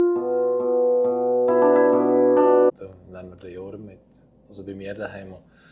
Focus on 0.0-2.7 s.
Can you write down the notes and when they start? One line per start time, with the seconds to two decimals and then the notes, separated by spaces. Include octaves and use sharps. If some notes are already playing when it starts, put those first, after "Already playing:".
Already playing: F4
0.16 B2
0.60 B2
1.04 B2
1.48 B2 E4
1.62 D4
1.75 E4
1.92 B2
2.36 B2 D4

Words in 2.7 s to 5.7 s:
Und dann nehmen wir den Joren mit. Also bei mir daheim,